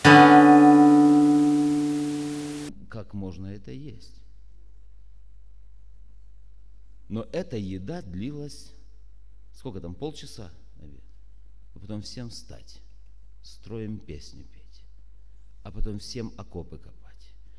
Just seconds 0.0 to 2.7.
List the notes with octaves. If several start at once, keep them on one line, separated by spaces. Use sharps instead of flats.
D3 B3 C#4